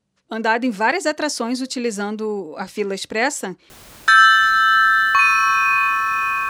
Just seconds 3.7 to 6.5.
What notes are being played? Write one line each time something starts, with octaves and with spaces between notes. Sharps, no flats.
E6 G6 A6
C#6 D#7